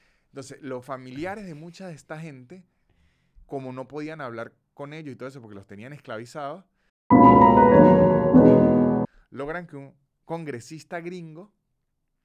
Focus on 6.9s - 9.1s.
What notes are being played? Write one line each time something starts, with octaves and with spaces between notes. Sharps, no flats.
C#2 B2 A#3 C#4 B5
B5
A#5
B4
E1 D#2 D#3 F#3 C#5
E2 B2 G#3 B3 D#4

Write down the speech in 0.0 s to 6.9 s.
Entonces, los familiares de mucha de esta gente, como no podían hablar con ellos y todo eso porque los tenían esclavizados,